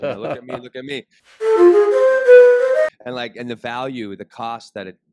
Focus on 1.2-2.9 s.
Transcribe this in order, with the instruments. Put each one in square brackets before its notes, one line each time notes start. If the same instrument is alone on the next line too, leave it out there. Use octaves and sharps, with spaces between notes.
[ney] A4
F4
G#4
C5
B4
C5
D#5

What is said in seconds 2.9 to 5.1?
and like, and the value, the cost that it